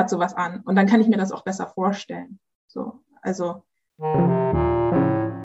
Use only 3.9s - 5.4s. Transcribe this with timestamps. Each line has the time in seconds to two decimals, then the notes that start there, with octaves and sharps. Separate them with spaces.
4.01 D#3
4.14 C#3 F3
4.27 C3
4.53 D#2 A#2
4.92 A2 C#3 F3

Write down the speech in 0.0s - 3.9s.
hat sowas an. Und dann kann ich mir das auch besser vorstellen. So, also